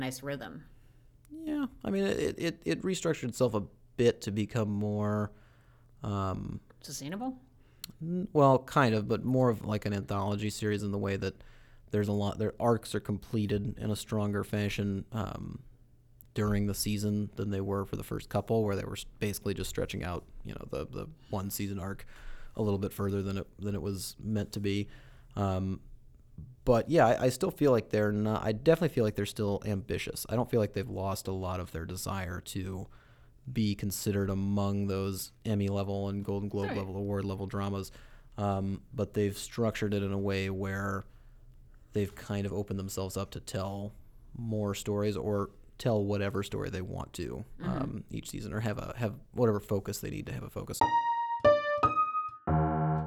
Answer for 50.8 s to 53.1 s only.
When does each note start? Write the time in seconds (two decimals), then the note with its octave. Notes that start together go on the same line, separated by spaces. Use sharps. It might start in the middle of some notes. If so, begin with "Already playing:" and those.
50.81 A#5
51.45 D5
51.83 D#6
52.47 D#2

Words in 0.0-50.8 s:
nice rhythm. Yeah, I mean, it, it, it restructured itself a bit to become more, um, Sustainable. well, kind of, but more of like an anthology series in the way that there's a lot, their arcs are completed in a stronger fashion um, during the season than they were for the first couple, where they were basically just stretching out, you know, the, the one season arc a little bit further than it than it was meant to be. Um, but yeah, I, I still feel like they're not. I definitely feel like they're still ambitious. I don't feel like they've lost a lot of their desire to be considered among those Emmy level and Golden Globe Right. level, award level dramas. Um, but they've structured it in a way where they've kind of opened themselves up to tell more stories or tell whatever story they want to Mm-hmm. um, each season, or have a have whatever focus they need to have a focus